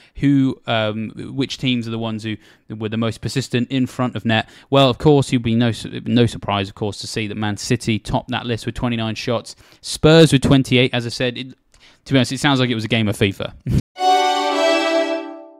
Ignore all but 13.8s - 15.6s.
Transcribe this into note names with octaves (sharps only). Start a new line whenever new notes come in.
D4 F#4 G4 F#5
E4 E5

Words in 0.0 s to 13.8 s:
Who, um, which teams are the ones who were the most persistent in front of net? Well, of course, you'll be no no surprise, of course, to see that Man City topped that list with 29 shots. Spurs with 28. As I said, it, to be honest, it sounds like it was a game of FIFA